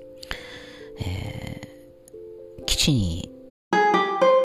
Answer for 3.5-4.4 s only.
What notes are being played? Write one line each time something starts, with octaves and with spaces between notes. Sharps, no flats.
G#4
G4
C5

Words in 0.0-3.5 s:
えー、基地に、